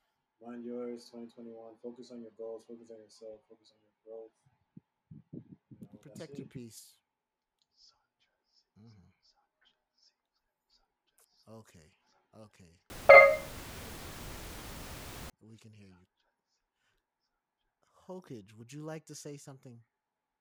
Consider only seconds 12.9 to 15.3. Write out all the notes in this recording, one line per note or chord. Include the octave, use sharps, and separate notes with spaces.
C#5 D#5 C7